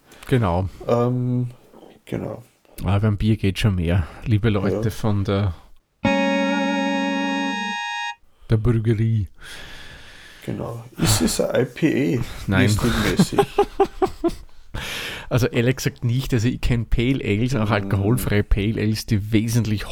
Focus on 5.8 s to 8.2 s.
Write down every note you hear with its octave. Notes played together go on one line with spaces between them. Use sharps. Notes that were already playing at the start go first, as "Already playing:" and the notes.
G3 A3 A#3 C#4 G#5 A#5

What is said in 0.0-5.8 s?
Genau. Ähm, genau. Aber beim Bier geht schon mehr. Liebe Leute Ja. von der,